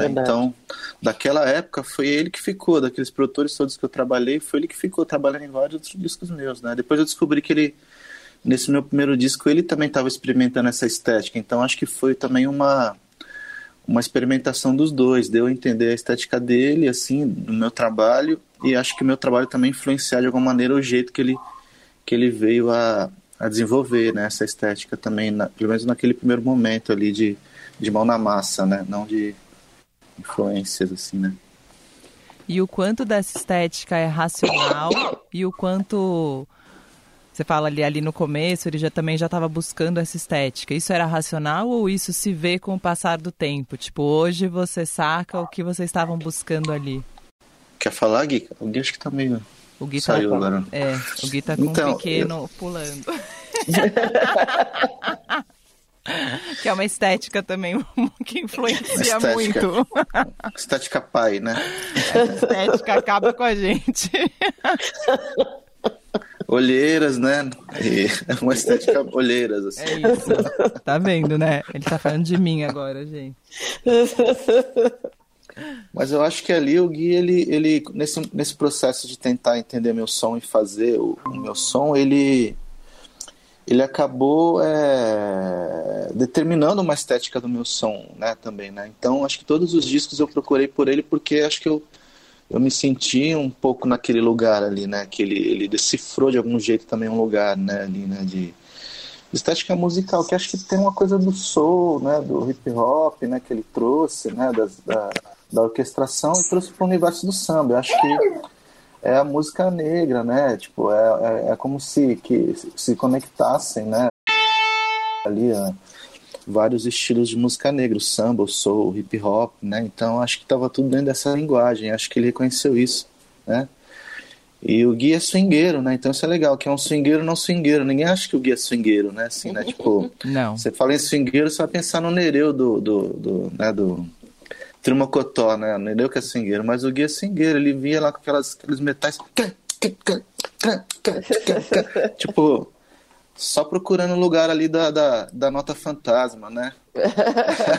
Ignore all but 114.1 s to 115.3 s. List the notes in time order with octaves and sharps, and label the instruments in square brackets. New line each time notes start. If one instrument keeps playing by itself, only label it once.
[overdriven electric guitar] A4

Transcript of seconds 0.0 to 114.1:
Verdade. Então, daquela época, foi ele que ficou, daqueles produtores todos que eu trabalhei, foi ele que ficou trabalhando em vários outros discos meus, né? Depois eu descobri que ele, nesse meu primeiro disco, ele também estava experimentando essa estética. Então, acho que foi também uma uma experimentação dos dois, deu a entender a estética dele, assim, no meu trabalho, e acho que o meu trabalho também influenciar de alguma maneira o jeito que ele, que ele veio a, a desenvolver, né, essa estética também, na- pelo menos naquele primeiro momento ali de, de mão na massa, né, não de influências, assim, né. E o quanto dessa estética é racional e o quanto você fala ali, ali no começo, ele já também já estava buscando essa estética. Isso era racional ou isso se vê com o passar do tempo? Tipo, hoje você saca o que vocês estavam buscando ali. Quer falar, Gui? O Gui acho que tá meio... O Gui tá, Saiu agora. é, o Gui tá com Então, um pequeno pulando. que é uma estética também que influencia estética. muito. Estética pai, né. Essa estética acaba com a gente. Olheiras, né, e uma estética olheiras, assim. É isso. Tá vendo, né? Ele tá falando de mim agora, gente. Mas eu acho que ali o Gui, ele, ele nesse, nesse processo de tentar entender meu som e fazer o, o meu som, ele, ele acabou é, determinando uma estética do meu som, né, também, né? Então, acho que todos os discos eu procurei por ele porque acho que eu, eu me senti um pouco naquele lugar ali, né? Que ele, ele decifrou de algum jeito também um lugar, né, ali, né, de estética musical, que acho que tem uma coisa do soul, né, do hip hop, né, que ele trouxe, né, das, da, da orquestração e trouxe para o universo do samba. Eu acho que é a música negra, né, tipo, é, é, é como se que se conectassem, né,